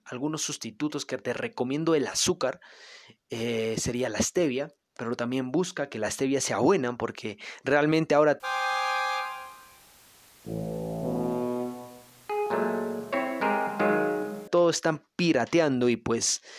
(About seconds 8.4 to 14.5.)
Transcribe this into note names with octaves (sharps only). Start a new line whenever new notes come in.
C5 G5 G#5 D6 D#6 F6
A1
B2
G#4
A#2 F#3 G#3 A3
C4 E4 C5 C#5
G#3 C4 G4 G#4 A#4 C5
D#3 F#3 G#3 F4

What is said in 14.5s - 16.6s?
todos están pirateando y pues